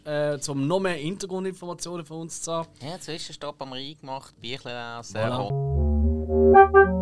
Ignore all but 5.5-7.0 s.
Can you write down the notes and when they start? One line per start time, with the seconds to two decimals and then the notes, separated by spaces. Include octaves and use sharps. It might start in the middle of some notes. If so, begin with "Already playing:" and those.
Already playing: C#3
5.67 D2
5.96 D#2
6.25 D#2
6.54 D#2 G4 G5
6.74 G4 G5
6.83 F#3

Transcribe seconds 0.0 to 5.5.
äh, um noch mehr Hintergrundinformationen von uns zu haben. Ja, Zwischenstopp am Rhein gemacht, Bierchen lesen Voilà.